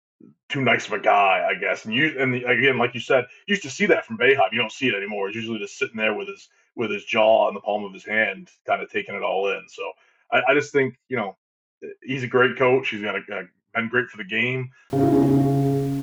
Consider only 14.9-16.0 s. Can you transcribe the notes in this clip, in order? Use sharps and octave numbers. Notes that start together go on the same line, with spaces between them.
C#3
E4
C#4
C#3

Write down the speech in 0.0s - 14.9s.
too nice of a guy, I guess. And you and the, again, like you said, you used to see that from Boeheim. You don't see it anymore. He's usually just sitting there with his with his jaw on the palm of his hand, kind of taking it all in. So I, I just think you know he's a great coach. He's got a, a, been great for the game.